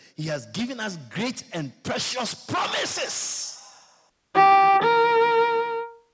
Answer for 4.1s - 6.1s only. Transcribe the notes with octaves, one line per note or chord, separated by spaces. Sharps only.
G4
A#4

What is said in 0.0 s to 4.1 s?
He has given us great and precious promises.